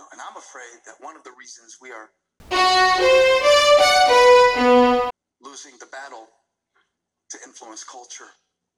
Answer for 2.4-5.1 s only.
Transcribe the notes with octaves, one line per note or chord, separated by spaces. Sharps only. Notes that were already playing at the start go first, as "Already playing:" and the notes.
F#4
C5
D5
F#5
B4
B3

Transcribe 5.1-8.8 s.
losing the battle to influence culture